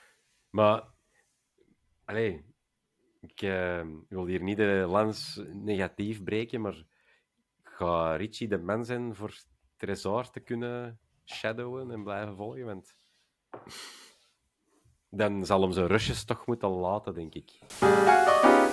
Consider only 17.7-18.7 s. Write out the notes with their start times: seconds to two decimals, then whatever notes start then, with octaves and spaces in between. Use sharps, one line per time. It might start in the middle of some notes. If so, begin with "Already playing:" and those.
17.82 A1 G3 G#4
18.06 F#4 F5 F#5 G#5
18.26 D5 D#5 C#6 D#6
18.43 B3 C#4 D#4 F4 G4 G#4